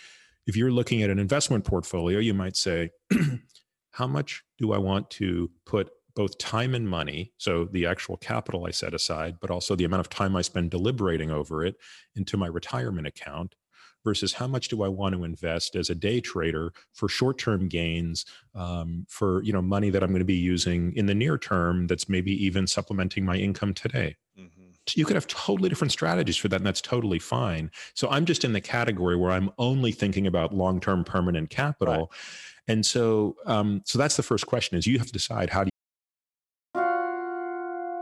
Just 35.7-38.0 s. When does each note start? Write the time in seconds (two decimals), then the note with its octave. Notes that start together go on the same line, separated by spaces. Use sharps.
36.75 F4 F#4 F5 F#5